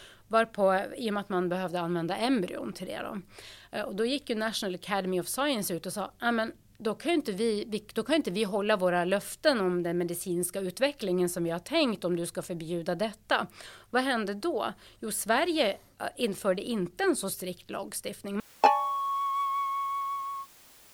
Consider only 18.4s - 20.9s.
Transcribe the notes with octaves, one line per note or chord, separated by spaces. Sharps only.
D5 G#5 A5 C#6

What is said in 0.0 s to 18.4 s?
Varpå, eh, i och med att man behövde använda embryon till det då. Eh, och då gick ju National Academy of Science ut och sa, men då kan, inte vi, då kan inte vi hålla våra löften om den medicinska utvecklingen som vi har tänkt om du ska förbjuda detta. Vad hände då? Jo, Sverige eh, införde inte en så strikt lagstiftning.